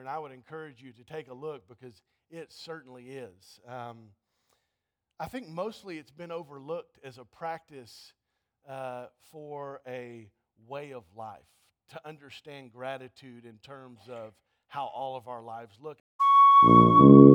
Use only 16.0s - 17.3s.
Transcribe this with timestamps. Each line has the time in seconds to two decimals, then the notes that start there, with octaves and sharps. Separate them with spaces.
16.20 C#6
16.63 A#1
16.99 C#2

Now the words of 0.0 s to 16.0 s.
and I would encourage you to take a look because it certainly is. Um, I think mostly it's been overlooked as a practice uh, for a way of life, to understand gratitude in terms of how all of our lives look.